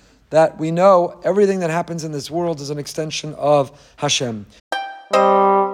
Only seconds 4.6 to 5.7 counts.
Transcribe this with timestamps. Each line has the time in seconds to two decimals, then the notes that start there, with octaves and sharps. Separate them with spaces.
4.72 G5
5.13 G3 C4 C5 D#5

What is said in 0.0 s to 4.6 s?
that we know everything that happens in this world is an extension of Hashem.